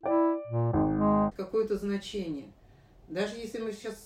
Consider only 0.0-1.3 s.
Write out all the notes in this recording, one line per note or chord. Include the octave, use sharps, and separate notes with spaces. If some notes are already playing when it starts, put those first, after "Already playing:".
E4 D5 G5
A#2
G#1 G#3
G#3